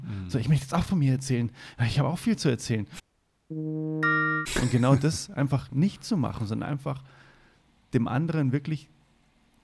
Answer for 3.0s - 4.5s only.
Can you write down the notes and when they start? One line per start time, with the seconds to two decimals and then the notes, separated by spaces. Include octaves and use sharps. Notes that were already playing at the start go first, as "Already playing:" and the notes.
3.51 D#3
4.03 D6 F6 A#6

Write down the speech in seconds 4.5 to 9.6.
Und genau das einfach nicht zu machen, sondern einfach dem anderen wirklich